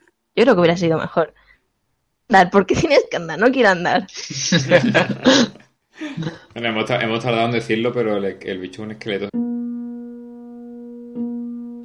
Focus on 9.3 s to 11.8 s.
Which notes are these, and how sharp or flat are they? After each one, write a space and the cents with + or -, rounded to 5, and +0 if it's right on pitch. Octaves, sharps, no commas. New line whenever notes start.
A#3 +45
A#3 +40